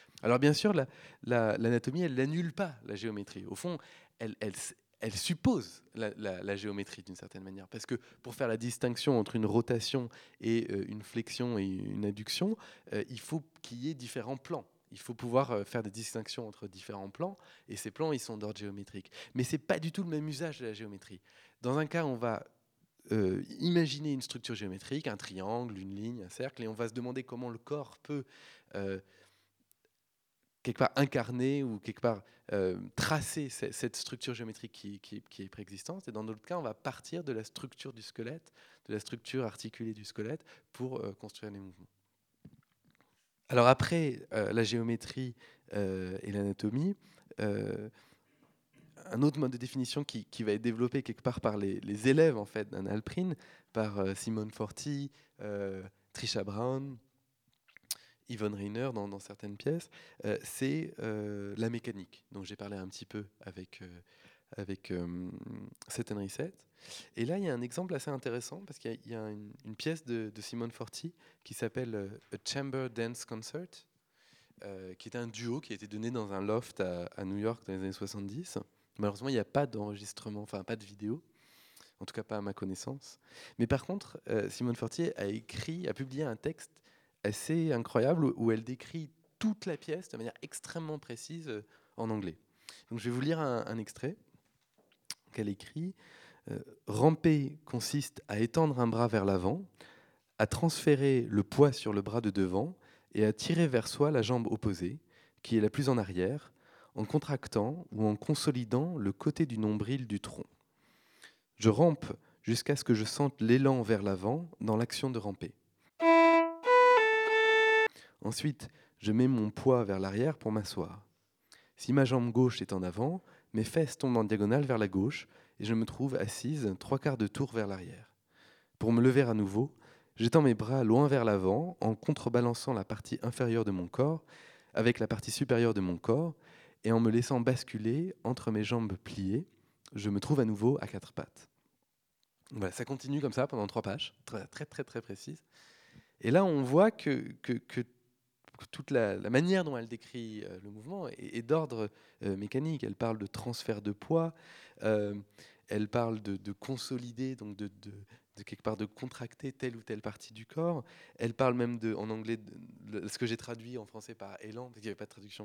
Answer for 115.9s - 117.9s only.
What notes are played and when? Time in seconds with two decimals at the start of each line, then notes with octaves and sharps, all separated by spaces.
116.02 E4
116.65 B4
116.97 A4
117.29 A4